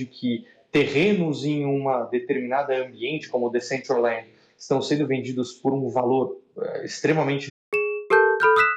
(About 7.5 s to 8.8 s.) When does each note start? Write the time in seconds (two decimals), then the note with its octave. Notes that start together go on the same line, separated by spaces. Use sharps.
7.73 G#4 E7
8.10 G4 A4 A#4 A5 G6
8.40 A4 B5 F6 G6
8.56 D#6 E6 F#6 B6 E7